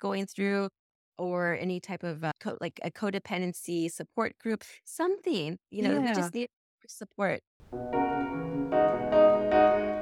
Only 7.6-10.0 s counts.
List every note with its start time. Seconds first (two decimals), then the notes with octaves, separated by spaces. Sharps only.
7.72 B2
7.93 C#3 F#4 A#4
8.12 C#3
8.32 E3
8.52 C#3
8.72 G#3 D#4 F#4
8.92 B2
9.12 G#3 D#4
9.32 G#3
9.51 G#3 D#4 F#4
9.72 G#3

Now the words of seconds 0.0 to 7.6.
going through, or any type of uh, co- like a codependency support group, something, you know, yeah. just need support.